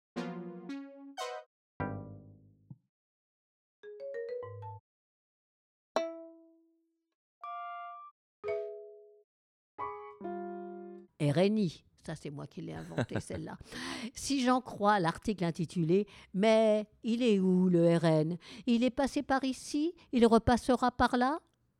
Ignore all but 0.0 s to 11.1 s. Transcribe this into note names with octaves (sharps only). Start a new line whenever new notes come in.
F3 F#3 A#3 B3 F4
C#4
B4 C5 D#5 E5 F#5 G6
G#1 G2 G3 G4
G#4
C#5
A#4
B4
G#2
A5
E4
F5 D6
G#4 B4 E5
G#4 B5 C#6 D6
G3 F4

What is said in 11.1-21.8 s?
RNI. Ça, c'est moi qui l'ai inventé, celle-là. Si j'en crois l'article intitulé Mais il est où le RN Il est passé par ici? Il repassera par là?